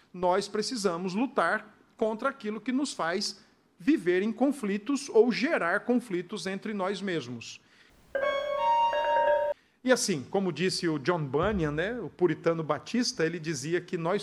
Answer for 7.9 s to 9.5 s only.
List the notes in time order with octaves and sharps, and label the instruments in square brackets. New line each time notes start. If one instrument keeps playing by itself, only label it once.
[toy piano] C#5
[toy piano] D5 [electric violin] C#6
[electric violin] A#5
[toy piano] D5
D5
C#5
D5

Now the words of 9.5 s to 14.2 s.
E assim, como disse o John Bunyan, né, o puritano batista, ele dizia que nós